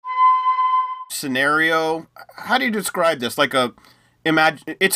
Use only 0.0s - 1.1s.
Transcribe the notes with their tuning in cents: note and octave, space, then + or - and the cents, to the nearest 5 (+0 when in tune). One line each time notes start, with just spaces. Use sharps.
C6 -40